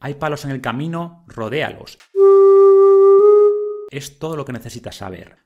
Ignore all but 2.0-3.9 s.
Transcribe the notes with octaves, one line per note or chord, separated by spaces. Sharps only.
G4
G#4